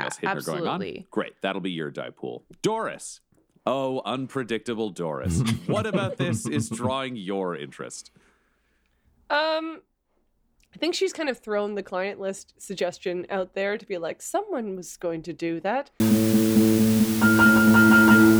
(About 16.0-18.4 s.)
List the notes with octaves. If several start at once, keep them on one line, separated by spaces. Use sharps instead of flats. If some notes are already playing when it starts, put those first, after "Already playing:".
Already playing: A2
A2
A2
A2
A2
A2
A2 F6
F6
A2
F6
A2
F6
A2 F6
A2 F6